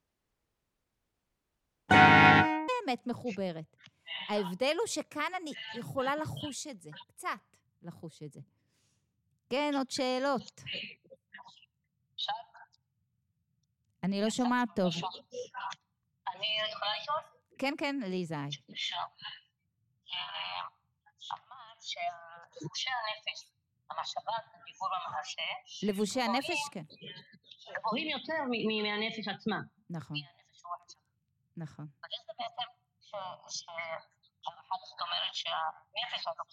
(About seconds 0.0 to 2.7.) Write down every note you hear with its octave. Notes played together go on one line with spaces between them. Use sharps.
F2 G#2 D#3 C#4 D#4 F#5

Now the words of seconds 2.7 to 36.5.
באמת מחוברת. ההבדל הוא שכאן אני יכולה לחוש את זה, קצת לחוש את זה. כן, עוד שאלות. אני לא שומעת טוב. אני יכולה לשאול? כן, כן, ליזאי. שלבושי הנפש המחשבה, הדיבור המעשה. לבושי הנפש, כן. גבוהים יותר מהנפש עצמה. נכון. נכון. אז זה בעצם שהרחבת אומרת שהנפש הזאת